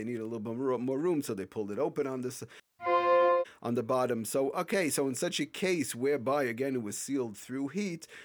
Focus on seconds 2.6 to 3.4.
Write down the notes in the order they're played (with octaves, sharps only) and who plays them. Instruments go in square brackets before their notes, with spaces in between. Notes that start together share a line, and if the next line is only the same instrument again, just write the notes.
[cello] F4 C5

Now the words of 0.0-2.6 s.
need a little bit more room, so they pulled it open on this